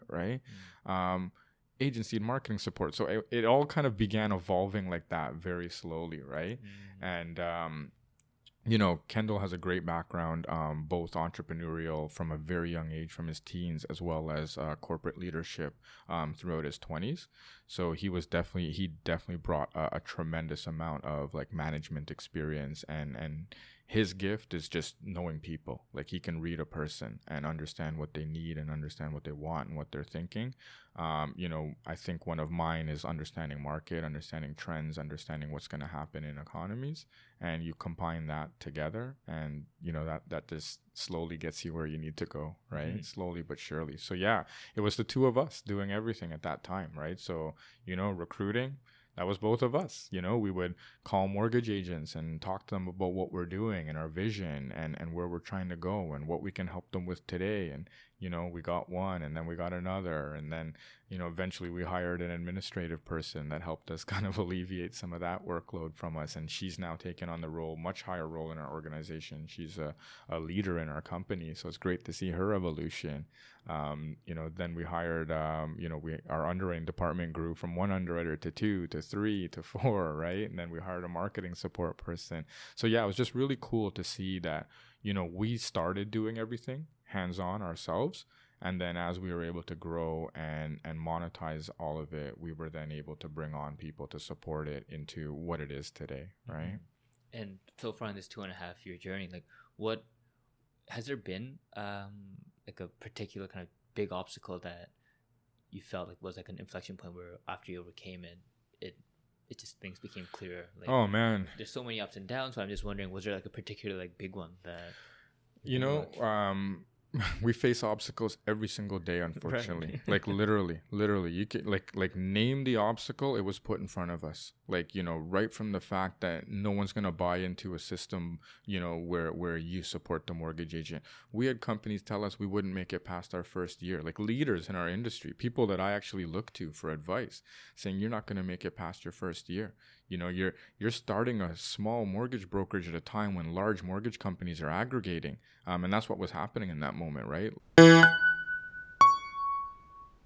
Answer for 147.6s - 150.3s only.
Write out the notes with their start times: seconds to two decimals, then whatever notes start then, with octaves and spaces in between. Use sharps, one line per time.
147.78 E3
148.03 F#6
149.01 C#6